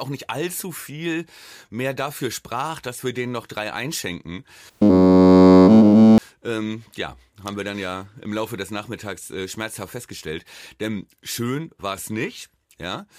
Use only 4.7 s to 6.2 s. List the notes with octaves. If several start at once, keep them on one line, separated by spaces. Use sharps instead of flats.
G#2
F#2
A2
G#2
A2